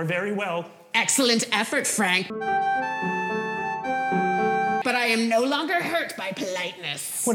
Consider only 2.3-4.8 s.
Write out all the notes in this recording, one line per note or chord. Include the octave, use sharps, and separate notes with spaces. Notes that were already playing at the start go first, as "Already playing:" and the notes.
Already playing: A3
G5
G4
G5
C4
A5
F#3
A3
G4
C4 G5
F#3
A3
A3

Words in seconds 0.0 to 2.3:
very well. Excellent effort, Frank,